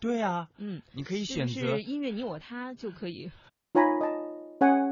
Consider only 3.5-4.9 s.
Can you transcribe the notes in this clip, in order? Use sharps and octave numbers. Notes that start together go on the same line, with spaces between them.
D#4 F4 C#5 G#5 A#5 B5
D#5 A5
C#4 G#4 C#5 F#5 G#5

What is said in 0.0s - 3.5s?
对啊、嗯，你可以选择是音乐你我他就可以